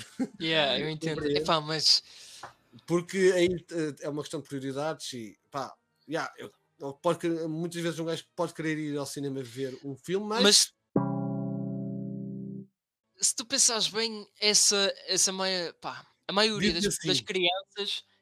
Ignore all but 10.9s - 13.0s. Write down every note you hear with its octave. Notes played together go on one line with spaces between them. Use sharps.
C3 E3 G3 C#4